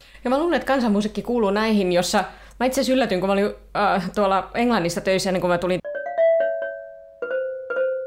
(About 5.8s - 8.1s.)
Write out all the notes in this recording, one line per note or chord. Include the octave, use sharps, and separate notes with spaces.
D5
C#5
F5
E5
C#5
C#5
B4
C5
B4
C5